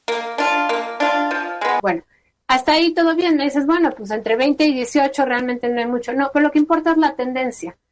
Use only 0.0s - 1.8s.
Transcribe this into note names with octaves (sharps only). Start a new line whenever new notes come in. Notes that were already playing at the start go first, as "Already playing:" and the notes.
A#3
D4 F4
A#3
D4 F4
F3
G#3 B3